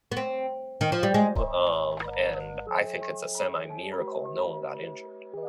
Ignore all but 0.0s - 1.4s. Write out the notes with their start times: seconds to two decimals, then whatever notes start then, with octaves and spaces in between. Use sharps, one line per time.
0.12 B3
0.17 C4
0.81 D#3
0.92 F3
1.03 G3
1.14 G#3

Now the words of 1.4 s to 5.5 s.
Um, and I think it's a semi miracle no one got injured.